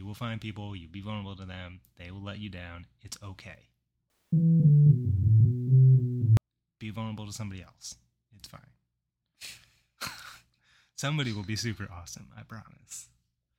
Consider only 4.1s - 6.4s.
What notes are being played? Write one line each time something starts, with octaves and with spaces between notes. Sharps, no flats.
E3
D3
B2
G2
G2
A2
B2
C3
B2
A2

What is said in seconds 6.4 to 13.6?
Be vulnerable to somebody else. It's fine. somebody will be super awesome, I promise.